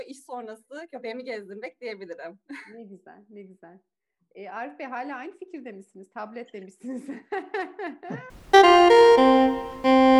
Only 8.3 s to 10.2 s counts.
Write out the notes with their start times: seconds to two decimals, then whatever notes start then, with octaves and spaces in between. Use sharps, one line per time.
8.53 G4
8.63 F4
8.90 A#4
9.17 C4
9.84 C4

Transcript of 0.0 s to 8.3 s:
İş sonrası köpeğimi gezdirmek diyebilirim. Ne güzel, ne güzel. E, Arif Bey hala aynı fikirde misiniz? Tablet demişsiniz.